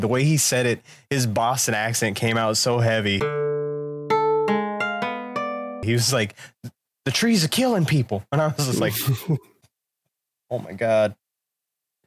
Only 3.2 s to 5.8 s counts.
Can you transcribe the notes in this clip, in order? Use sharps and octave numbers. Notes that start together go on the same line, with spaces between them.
D3
A4
G#3
F5
B3
D5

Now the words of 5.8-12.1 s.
He was like the trees are killing people. And I was just like, oh my God.